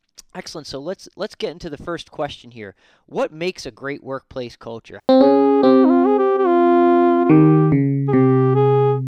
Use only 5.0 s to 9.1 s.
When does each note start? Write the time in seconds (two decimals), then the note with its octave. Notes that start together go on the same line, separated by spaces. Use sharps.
5.09 C4
5.21 C#4 G#4
5.63 C4 G4
5.85 D#4
5.90 F4
6.07 G#4
6.19 G4
6.38 G4
6.46 F4
7.25 F4
7.29 D#3 G4
7.72 C#3
8.08 G#4
8.13 C3 G4
8.55 G#4